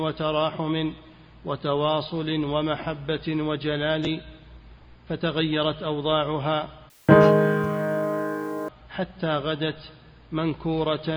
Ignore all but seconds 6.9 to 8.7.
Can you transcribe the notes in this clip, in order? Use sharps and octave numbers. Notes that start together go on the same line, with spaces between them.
D#3 G#3 D#4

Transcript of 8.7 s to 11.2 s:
حتى غدت منكورة